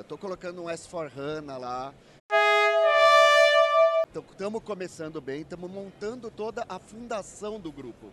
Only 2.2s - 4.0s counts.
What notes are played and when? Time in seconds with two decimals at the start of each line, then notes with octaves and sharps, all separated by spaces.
2.32 G#4 E5
2.85 D5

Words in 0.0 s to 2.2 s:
Estou colocando um S4HANA lá.